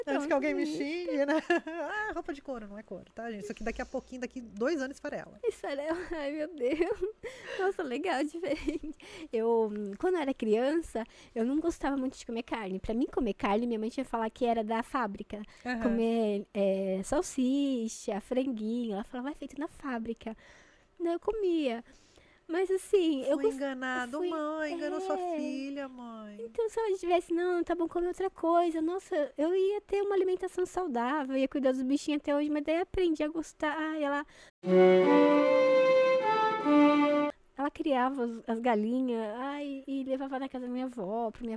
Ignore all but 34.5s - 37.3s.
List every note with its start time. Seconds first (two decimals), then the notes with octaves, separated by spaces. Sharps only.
34.66 F#3 F#4
35.06 D4 B4
35.39 C5
36.24 A4
36.63 D4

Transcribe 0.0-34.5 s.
tá Antes que alguém me xingue, né? Ah, roupa de couro, não é couro, tá, gente? Isso aqui daqui a pouquinho, daqui dois anos farela. Esfarela, ai meu Deus. Nossa, legal, diferente. Eu, quando eu era criança, eu não gostava muito de comer carne. Pra mim, comer carne, minha mãe tinha falar que era da fábrica. Aham. Comer é, salsicha, franguinho. Ela falava, vai feito na fábrica. Daí eu comia. Mas assim, eu Fui enganado, fui- mãe, enganou sua é. filha, mãe. Então, se ela tivesse, não, tá bom, comer outra coisa. Nossa, eu ia ter uma alimentação saudável, ia cuidar dos bichinhos até hoje, mas daí aprendi a gostar. Ai, ela,